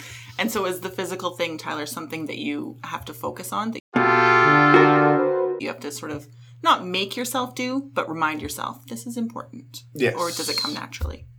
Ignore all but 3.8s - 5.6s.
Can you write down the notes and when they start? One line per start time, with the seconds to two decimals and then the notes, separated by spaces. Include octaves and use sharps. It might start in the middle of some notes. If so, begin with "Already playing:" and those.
3.96 B2 F4 G4 A4
4.44 D3
4.74 F#4 A#4
5.16 B4 C5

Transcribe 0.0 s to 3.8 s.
And so, is the physical thing, Tyler, something that you have to focus on, that